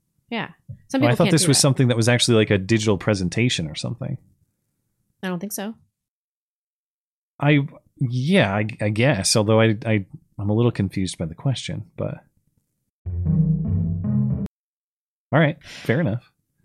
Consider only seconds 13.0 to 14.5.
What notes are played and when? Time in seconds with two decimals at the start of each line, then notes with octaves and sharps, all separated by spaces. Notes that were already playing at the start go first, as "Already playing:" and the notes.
13.06 F2
13.26 B1 D#3 E3 F#3
13.65 G1 F#2 E3 A3
14.04 C3 G#3
14.30 E2 D3 G3